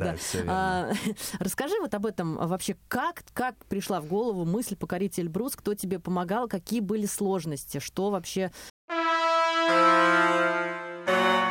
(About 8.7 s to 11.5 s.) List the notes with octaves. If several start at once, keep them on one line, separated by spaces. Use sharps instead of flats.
E4
F3
A#2 F#3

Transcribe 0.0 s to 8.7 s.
да, а, расскажи вот об этом вообще, как, как пришла в голову мысль покорить Эльбрус, кто тебе помогал, какие были сложности, что вообще,